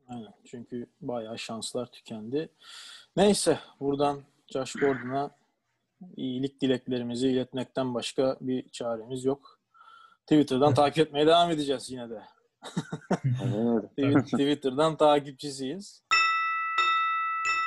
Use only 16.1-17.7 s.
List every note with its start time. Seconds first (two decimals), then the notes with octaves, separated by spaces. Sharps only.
16.11 E6 B6 E7
16.78 E6 B6 E7
17.45 E6 B6 E7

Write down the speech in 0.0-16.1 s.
Aynen. Çünkü bayağı şanslar tükendi. Neyse buradan Josh Gordon'a iyilik dileklerimizi iletmekten başka bir çaremiz yok. Twitter'dan takip etmeye devam edeceğiz yine de. Twitter'dan takipçisiyiz.